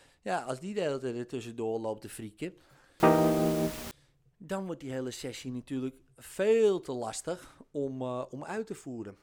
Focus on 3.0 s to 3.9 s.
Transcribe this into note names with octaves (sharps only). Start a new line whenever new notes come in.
E3 A#3 D#4 G4 D#5